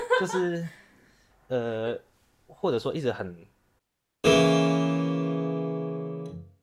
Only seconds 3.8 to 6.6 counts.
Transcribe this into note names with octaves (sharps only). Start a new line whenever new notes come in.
C#3 E3 A#3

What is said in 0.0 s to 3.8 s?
就是。呃，或者说一直很，